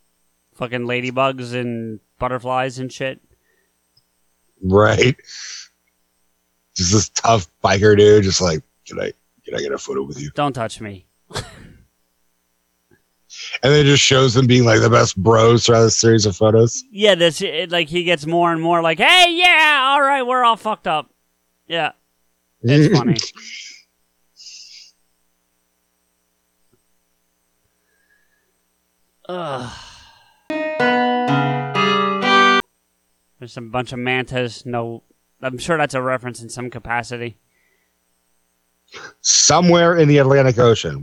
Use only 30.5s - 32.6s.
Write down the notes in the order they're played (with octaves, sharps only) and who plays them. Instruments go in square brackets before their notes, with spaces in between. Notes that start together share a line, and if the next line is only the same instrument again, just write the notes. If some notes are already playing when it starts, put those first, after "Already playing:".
Already playing: [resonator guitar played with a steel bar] D#4
B3
C#3
[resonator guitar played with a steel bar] G3 [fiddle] G#4
[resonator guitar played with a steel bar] B3 [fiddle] G4